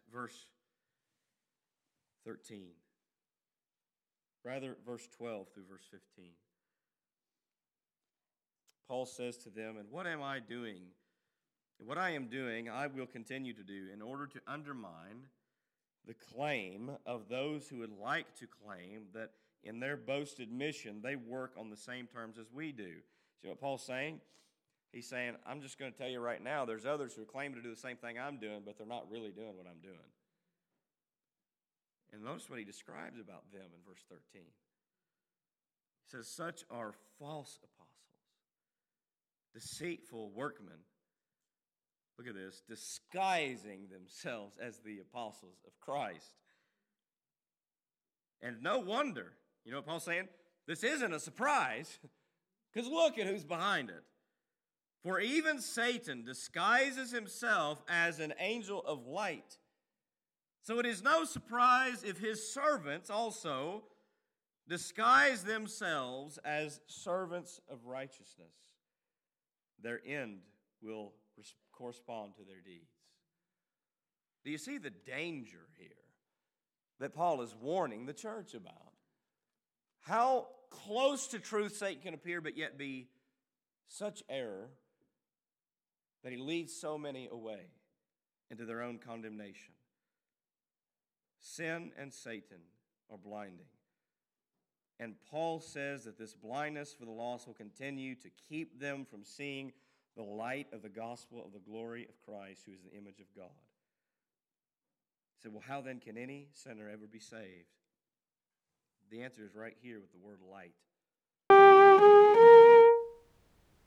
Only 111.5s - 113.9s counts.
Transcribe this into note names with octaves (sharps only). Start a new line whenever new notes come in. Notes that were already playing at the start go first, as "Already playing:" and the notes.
Already playing: G4
G#4
A#4